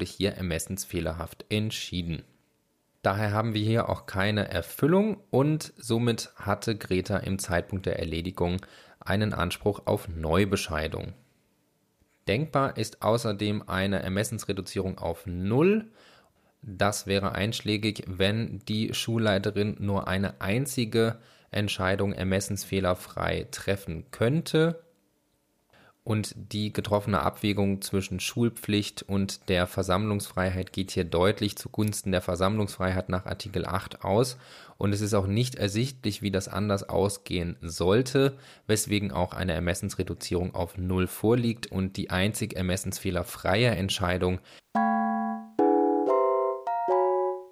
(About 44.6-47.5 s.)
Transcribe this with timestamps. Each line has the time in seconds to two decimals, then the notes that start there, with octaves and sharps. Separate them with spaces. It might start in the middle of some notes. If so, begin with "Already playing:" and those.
44.75 A3 F5 G5 B5 C#6 G#6
45.59 D4 E4 G#4 B4 F#5 G#5
46.06 G4 B4 C5 E5 A#5 C6
46.67 F5 A#5
46.88 F#4 C#5 G#5 B5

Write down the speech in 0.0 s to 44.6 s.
hier ermessensfehlerhaft entschieden. Daher haben wir hier auch keine Erfüllung und somit hatte Greta im Zeitpunkt der Erledigung einen Anspruch auf Neubescheidung. Denkbar ist außerdem eine Ermessensreduzierung auf Null. Das wäre einschlägig, wenn die Schulleiterin nur eine einzige Entscheidung ermessensfehlerfrei treffen könnte und die getroffene Abwägung zwischen Schulpflicht und der Versammlungsfreiheit geht hier deutlich zugunsten der Versammlungsfreiheit nach Artikel 8 aus. Und es ist auch nicht ersichtlich, wie das anders ausgehen sollte, weswegen auch eine Ermessensreduzierung auf Null vorliegt und die einzig ermessensfehlerfreie Entscheidung